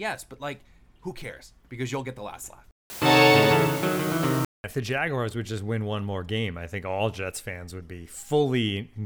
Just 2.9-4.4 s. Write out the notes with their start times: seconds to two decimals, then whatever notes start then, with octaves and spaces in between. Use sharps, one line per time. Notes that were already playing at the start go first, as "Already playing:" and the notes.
3.02 C3 D#3 D#4 A4 C#5 F#5 A5
3.34 A2 C#3
3.51 C#3 E3
3.83 D#3 F#3
3.99 D#3
4.12 E3
4.23 C3 D#3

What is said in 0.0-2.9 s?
Yes. But, like, who cares? Because you'll get the last laugh.